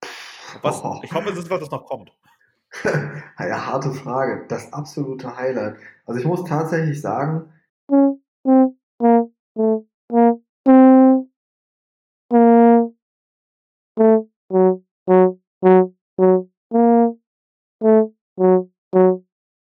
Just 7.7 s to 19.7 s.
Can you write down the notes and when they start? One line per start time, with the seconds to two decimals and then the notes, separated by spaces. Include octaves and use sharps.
7.91 C#4
8.47 C4
9.02 A#3
9.58 A3
10.13 A#3
10.67 C4
12.32 A#3
13.98 A3
14.53 F#3
15.09 F#3
15.64 F#3
16.19 F#3
16.73 A#3
17.83 A3
18.40 F#3
18.94 F#3